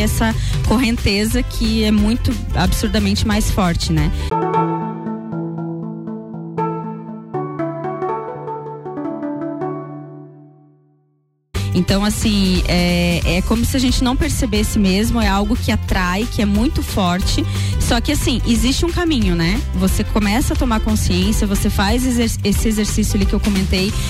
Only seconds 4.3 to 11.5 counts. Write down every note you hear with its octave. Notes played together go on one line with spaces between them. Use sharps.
E3 A4
F#4
E3 A4
A3
A3
E3
E3
A3
A3
E3
E3 A4
A3
A3
D3 F#4
D3 E4
A3 F#4
F#4
A3 A4
B4
D3
A4
D3
A4
A3 F#4
D4
E4
A3
D4
D3
E4
D3 F#4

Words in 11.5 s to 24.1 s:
Então, assim, é, é como se a gente não percebesse mesmo, é algo que atrai, que é muito forte. Só que assim, existe um caminho, né? Você começa a tomar consciência, você faz exer- esse exercício ali que eu comentei,